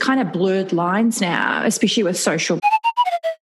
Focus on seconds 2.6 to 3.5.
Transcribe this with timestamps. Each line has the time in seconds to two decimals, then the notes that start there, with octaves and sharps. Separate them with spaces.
2.63 G#5
2.71 A5
2.84 A#5
2.97 B5
3.05 F#5
3.11 F5
3.24 E5